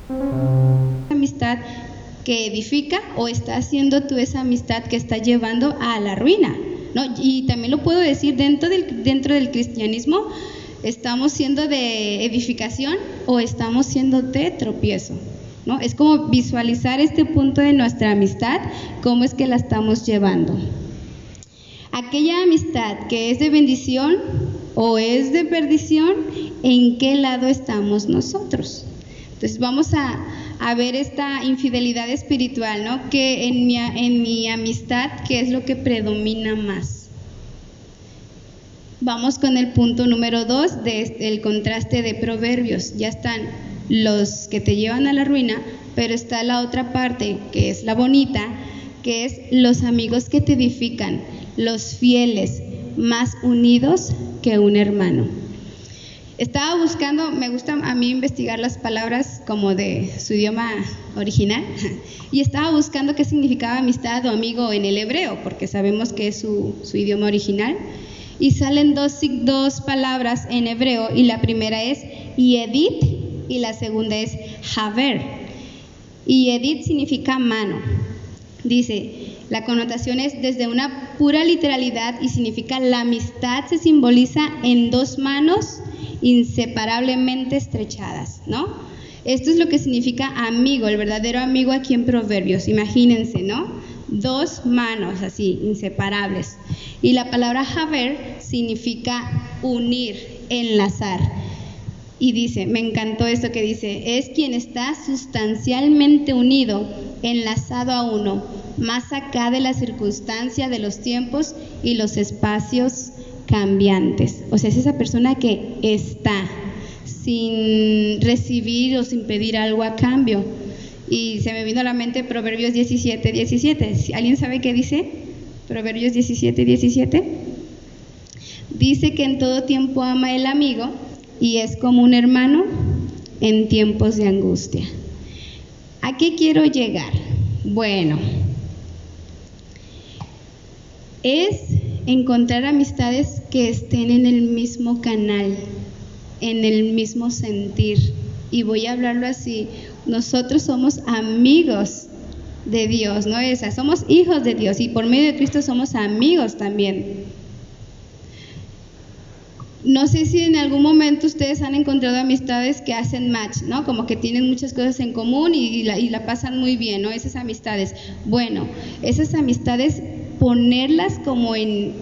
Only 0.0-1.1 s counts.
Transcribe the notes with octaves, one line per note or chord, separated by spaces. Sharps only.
C4
C#4
C3